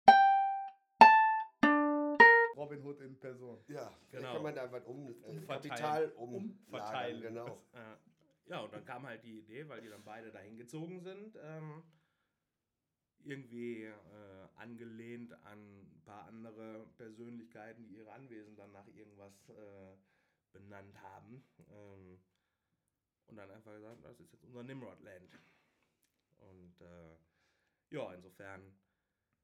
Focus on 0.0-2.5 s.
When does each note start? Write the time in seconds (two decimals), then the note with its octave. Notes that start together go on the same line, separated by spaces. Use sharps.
0.08 G5
1.01 A5
1.63 D4
2.20 A#4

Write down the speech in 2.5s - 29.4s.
Robin Hood in Person. Ja, Genau. kann man da was um, äh, Umverteilen. Kapital umverteilen. Umverteilen. Genau. Äh, ja, und dann kam halt die Idee, weil die dann beide dahin gezogen sind, ähm, irgendwie äh, angelehnt an ein paar andere Persönlichkeiten, die ihre Anwesen dann nach irgendwas äh, benannt haben. Ähm, und dann einfach gesagt, das ist jetzt unser Nimrod-Land. Und äh, ja, insofern